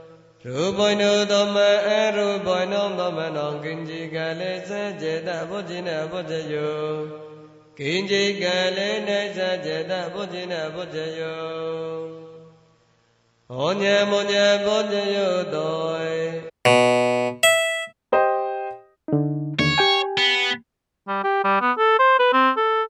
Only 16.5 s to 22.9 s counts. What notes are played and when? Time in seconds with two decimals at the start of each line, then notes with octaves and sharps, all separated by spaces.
16.65 B2
17.43 E5
18.12 G4 C5 D#5 G5
19.08 D3 D#4
19.59 D#2 D3 C#5
19.78 G4 G5 G#5
20.18 B3
21.08 G3
21.23 G4
21.44 G3
21.61 B3
21.78 A4
21.99 C5
22.19 B4
22.33 C4
22.57 A4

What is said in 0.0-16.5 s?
ရူပနုသမ္မအရူပနုသမ္မနောကိဉ္စီကလေစัจจတာဘောဇိနဘောဇယောကိဉ္စီကလေနေစចេတဘုဇိနဘုဇယောဟောညမောညဘုဇယောတော